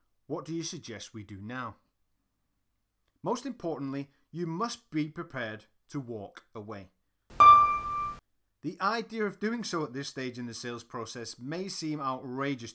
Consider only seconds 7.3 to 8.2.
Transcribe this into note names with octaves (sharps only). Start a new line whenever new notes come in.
D6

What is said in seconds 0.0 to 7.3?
what do you suggest we do now? Most importantly, you must be prepared to walk away.